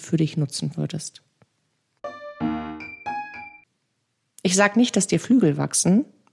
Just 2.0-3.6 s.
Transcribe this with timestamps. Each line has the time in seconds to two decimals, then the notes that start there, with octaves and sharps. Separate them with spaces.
2.04 D5
2.40 D#2
2.80 D7
3.06 G#5
3.34 D7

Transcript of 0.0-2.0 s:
für dich nutzen würdest?